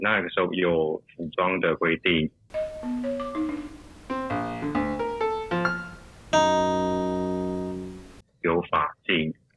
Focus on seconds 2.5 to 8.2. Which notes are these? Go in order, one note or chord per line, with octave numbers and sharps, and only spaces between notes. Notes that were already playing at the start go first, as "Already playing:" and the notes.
D#5
B3
C#5
D6
D#4
D4
C4
A#1
D3
D2
A#4
A4
F3
F6
F#2 D#4